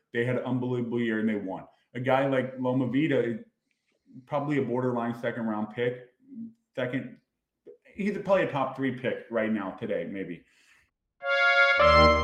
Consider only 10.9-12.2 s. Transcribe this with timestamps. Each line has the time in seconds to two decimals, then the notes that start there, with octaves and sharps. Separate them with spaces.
11.23 C#5 F5
11.80 D#2 D#3 D5 C6 E6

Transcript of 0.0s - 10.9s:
They had an unbelievable year and they won. A guy like Lomavita, probably a borderline second round pick, second, he's probably a top three pick right now today, maybe